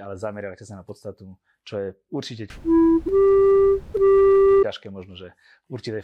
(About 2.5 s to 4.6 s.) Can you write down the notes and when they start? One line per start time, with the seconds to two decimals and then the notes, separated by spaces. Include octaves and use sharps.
2.65 E4
3.06 E4
3.10 G4
3.95 A4
3.98 G4